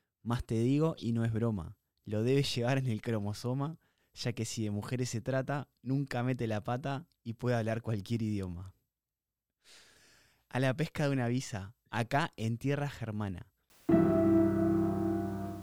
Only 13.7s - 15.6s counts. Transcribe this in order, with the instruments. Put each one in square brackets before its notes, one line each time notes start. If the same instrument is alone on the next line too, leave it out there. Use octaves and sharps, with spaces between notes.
[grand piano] B1 G2 [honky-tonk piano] E3 E5